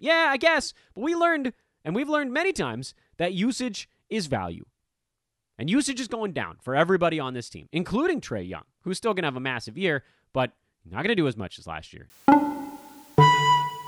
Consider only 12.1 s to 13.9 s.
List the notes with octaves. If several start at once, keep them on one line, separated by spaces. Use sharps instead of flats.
C#4 D4
D3 B5